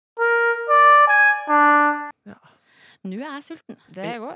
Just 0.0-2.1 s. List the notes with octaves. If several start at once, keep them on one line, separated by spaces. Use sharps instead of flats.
A#4
D5
G#5
D4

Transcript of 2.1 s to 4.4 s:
Ja. Nå er jeg sulten. Det er jeg òg.